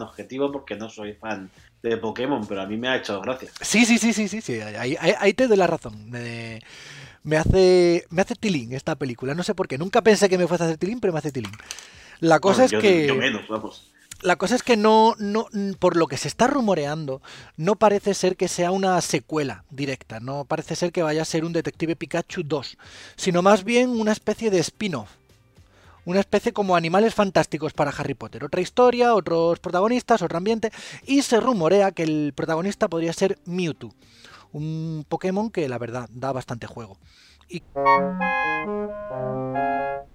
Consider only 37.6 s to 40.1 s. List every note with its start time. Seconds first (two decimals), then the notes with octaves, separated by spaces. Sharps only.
37.75 C#3
37.86 A#5 C#6
37.97 F#3
38.20 C4 G#5 C6
38.43 D#3
38.65 G#3
38.87 G#3
39.10 C3
39.32 C4
39.55 C#3 F5 G#5
39.77 C#3